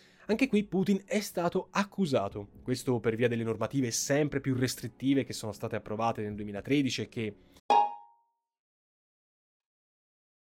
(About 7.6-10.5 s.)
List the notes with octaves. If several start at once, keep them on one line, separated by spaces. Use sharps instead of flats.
G#5 A#5